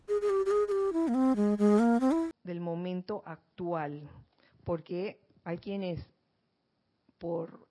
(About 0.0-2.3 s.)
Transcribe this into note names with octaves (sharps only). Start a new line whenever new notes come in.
G#4
G#4
G4
G4
G#4
G#4
G4
E4
A#3
C4
G#3
G#3
A#3
C4
E4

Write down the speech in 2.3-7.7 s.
del momento actual, porque hay quienes por